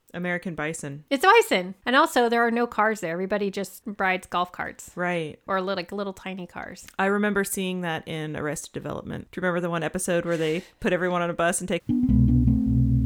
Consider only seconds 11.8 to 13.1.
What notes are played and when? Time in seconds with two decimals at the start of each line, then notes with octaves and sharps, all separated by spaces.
11.89 B3 D4
12.03 C4
12.09 C2 B2 G#3 B3
12.28 B3 D4
12.47 A3 C4
12.66 C2 B2